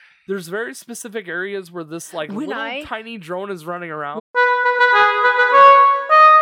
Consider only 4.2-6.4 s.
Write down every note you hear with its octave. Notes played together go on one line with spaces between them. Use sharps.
B4
B4
B4
G#4
B4
B4
C#5
D#5